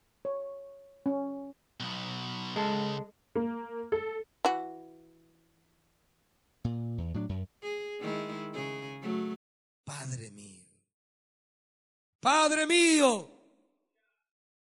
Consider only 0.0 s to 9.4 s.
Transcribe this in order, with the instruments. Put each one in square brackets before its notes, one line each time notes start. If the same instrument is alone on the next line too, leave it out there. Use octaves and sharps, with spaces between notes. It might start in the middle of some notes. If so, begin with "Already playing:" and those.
[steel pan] C#5
C#4
[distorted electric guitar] B1 B2
[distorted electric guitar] C#2 [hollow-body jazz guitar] G#3 A4
[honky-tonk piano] A#3
A4
[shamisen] E3 F#4
[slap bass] A#2
E2
A2 F#3 A#3 D4
F#2
[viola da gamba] G#4
D#3 G#3 E4
C#3 G#4
F#3 A3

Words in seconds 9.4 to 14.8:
Padre mío, Padre mío,